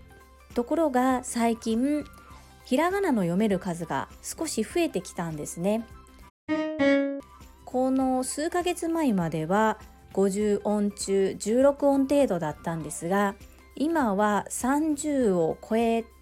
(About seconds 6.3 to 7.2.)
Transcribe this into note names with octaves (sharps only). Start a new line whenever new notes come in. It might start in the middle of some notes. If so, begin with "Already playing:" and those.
D#4
C#4